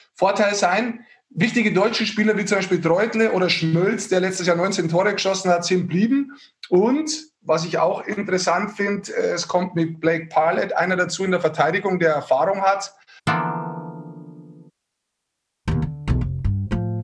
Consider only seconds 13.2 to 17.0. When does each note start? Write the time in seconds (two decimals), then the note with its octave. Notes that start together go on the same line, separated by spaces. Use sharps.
13.27 D3 E3 F3 A#3 B3 D4
15.68 D#2 B2
15.82 D3
16.08 B1 E2
16.21 F1
16.44 G2
16.71 A2 F3